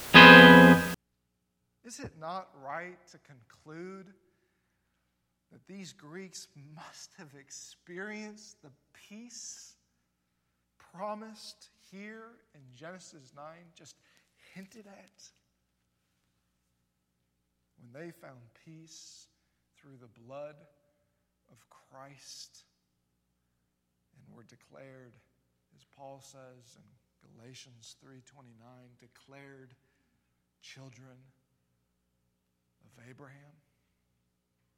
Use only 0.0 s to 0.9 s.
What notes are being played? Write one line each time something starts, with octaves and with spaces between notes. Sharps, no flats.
F2 B3 G#4 B4 C5